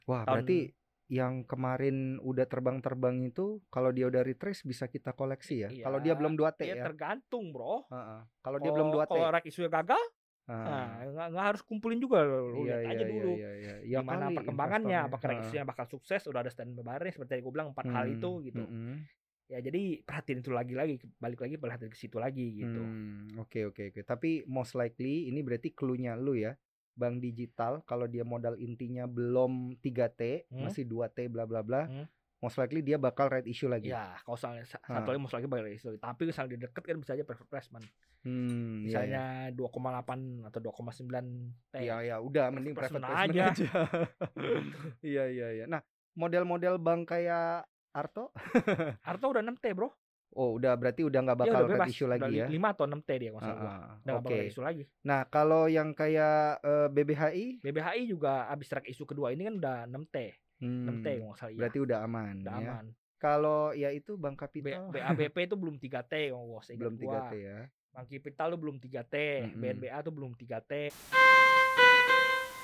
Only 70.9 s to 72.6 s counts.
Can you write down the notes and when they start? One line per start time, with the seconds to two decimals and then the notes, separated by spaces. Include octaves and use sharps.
71.14 C5
71.78 B4
72.09 C5